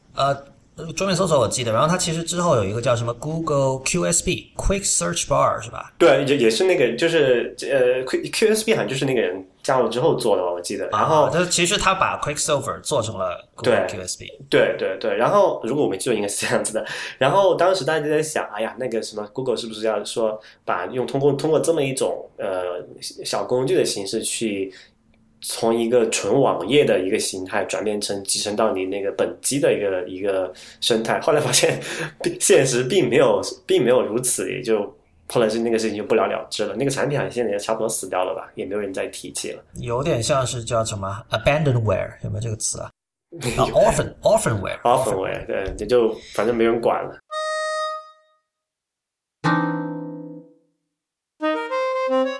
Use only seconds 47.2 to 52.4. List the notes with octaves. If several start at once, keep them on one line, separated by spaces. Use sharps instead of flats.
D#5
E3 C4 D4 D#4
D#4
A#4
C5
C5
C4
C#5